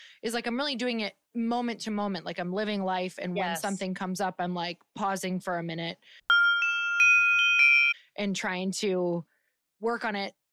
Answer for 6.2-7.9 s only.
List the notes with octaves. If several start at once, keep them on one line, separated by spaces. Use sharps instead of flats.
F6
E7
D#7
G7
D7